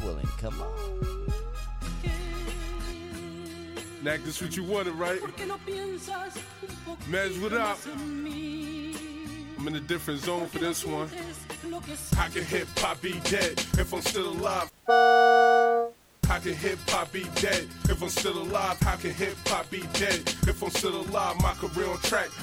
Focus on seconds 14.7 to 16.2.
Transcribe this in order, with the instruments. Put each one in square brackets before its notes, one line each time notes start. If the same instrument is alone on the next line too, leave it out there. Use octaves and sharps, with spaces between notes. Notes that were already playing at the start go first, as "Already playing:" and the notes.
[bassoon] A#3 [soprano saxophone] F#5